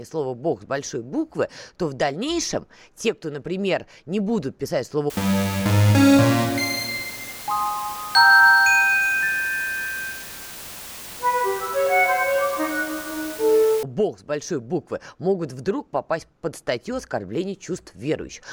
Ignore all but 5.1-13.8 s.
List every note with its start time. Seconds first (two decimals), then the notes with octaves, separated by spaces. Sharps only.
5.17 G2
5.66 G#2
5.95 C#4
6.19 A#2
6.58 C7
7.48 G#5 C6 D#6
8.15 G5 A#5 E6 G6
8.66 D#7
9.23 A6
11.19 B4
11.32 B4
11.44 G4
11.61 E6
11.73 C#5
11.88 F#5
12.07 C5
12.24 C#5
12.40 D6
12.57 D#4
12.69 F#6
13.06 D#4
13.40 A4